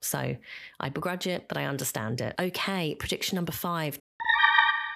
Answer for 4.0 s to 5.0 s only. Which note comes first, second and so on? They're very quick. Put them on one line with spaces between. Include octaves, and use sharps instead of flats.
A#5 A5 A#6 D6 G6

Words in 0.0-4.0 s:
So I begrudge it, but I understand it. Okay, prediction number five.